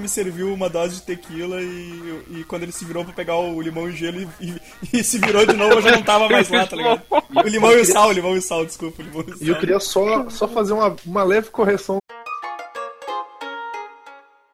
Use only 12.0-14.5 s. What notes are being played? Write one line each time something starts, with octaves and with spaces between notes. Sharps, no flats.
A#3
D#6
F4 G#4 C#6
F5
A#3 C#5
C#5
F4 G#4 C5
C#4 A#4
G#4
C#4